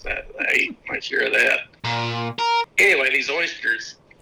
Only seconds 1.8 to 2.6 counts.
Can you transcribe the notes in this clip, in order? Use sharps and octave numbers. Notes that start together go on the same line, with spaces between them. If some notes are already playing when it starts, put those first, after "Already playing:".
A#2
A#4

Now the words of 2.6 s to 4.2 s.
Anyway, these oysters.